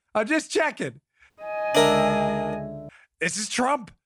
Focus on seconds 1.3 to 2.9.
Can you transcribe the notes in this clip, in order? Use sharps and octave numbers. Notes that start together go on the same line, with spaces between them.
D#5 G#5
C#2 D3 G#3 D4 A#4 E5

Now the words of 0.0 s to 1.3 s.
I'm just checking.